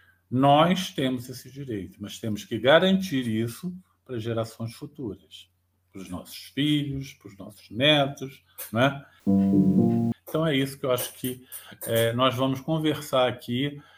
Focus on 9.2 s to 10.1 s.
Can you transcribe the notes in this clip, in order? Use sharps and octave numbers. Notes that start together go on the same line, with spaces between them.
G2
D3 F#3
A#2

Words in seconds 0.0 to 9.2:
nós temos esse direito, mas temos que garantir isso para gerações futuras, para os nossos filhos, para os nossos netos, né?